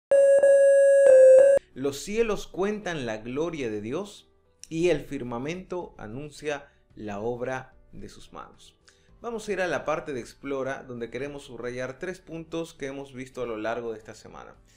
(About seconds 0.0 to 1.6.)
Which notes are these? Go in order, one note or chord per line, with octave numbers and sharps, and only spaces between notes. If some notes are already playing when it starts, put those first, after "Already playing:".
C#5
C#5
C5
C#5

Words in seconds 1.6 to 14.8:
los cielos cuentan la gloria de Dios y el firmamento anuncia la obra de sus manos. Vamos a ir a la parte de Explora, donde queremos subrayar tres puntos que hemos visto a lo largo de esta semana.